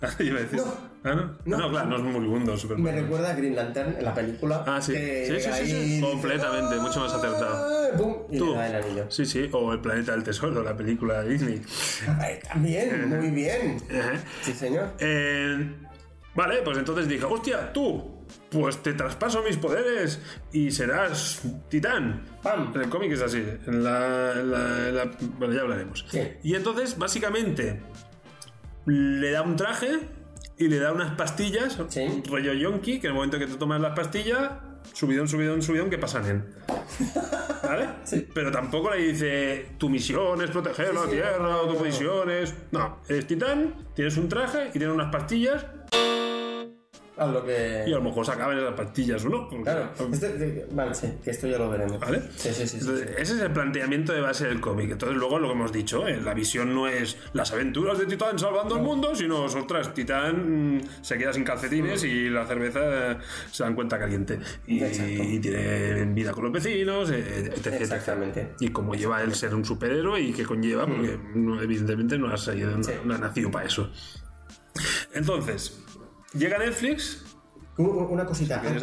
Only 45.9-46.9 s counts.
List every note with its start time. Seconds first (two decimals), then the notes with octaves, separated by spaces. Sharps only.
45.92 A#3 D4 E4 F#4